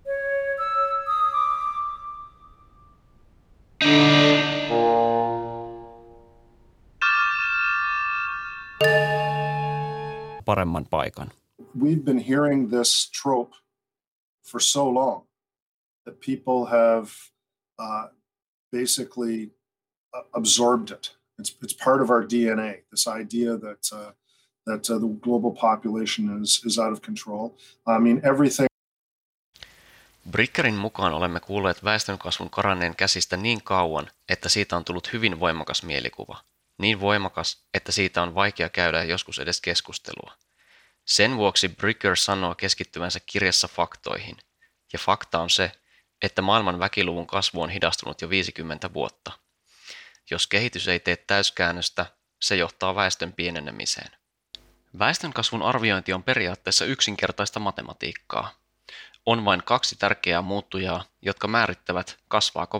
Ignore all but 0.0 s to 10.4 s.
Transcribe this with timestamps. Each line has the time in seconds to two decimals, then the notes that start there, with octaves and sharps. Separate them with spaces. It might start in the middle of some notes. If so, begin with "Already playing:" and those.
0.06 C#5
0.58 E6
1.07 D#6
1.32 D6
3.82 D3 D#4 D5
4.70 A#2
7.02 C#6 D6 F6 G6 A6 E7
8.81 D3 A3 A4 D#5 G#5 A6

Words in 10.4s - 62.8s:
paremman paikan. We've been hearing this trope for so long that people have uh, basically uh, absorbed it. It's, it's part of our DNA, this idea that, uh, that uh, the global population is, is out of control. I mean, everything Brickerin mukaan olemme kuulleet väestönkasvun karanneen käsistä niin kauan, että siitä on tullut hyvin voimakas mielikuva– niin voimakas, että siitä on vaikea käydä joskus edes keskustelua. Sen vuoksi Bricker sanoo keskittyvänsä kirjassa faktoihin, ja fakta on se, että maailman väkiluvun kasvu on hidastunut jo 50 vuotta. Jos kehitys ei tee täyskäännöstä, se johtaa väestön pienenemiseen. Väestönkasvun arviointi on periaatteessa yksinkertaista matematiikkaa. On vain kaksi tärkeää muuttujaa, jotka määrittävät, kasvaako